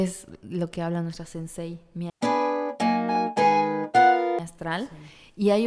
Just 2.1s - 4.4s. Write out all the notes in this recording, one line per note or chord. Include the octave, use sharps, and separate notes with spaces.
B3 D4 G#4 B4 G#5
F#3 A#3 D#4 F#4 G#5
G#5
D#3 G#3 D#4 G#4 B4 G#5
B3 F4 A#4 F#5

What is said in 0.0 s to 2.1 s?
es lo que habla nuestra sensei, mi